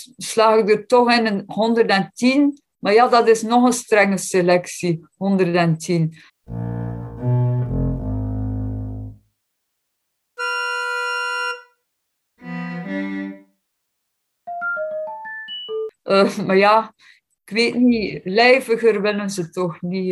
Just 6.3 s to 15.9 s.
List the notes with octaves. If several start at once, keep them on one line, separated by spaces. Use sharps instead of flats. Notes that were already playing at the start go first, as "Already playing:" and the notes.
A#1
B2
F1
G#1
B4 F6
F3 B3
G3 D4
F5
F6
D#5
D#5
A5
A6
F#7
A4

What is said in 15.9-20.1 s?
Uh, maar ja, ik weet niet, lijviger willen ze toch niet.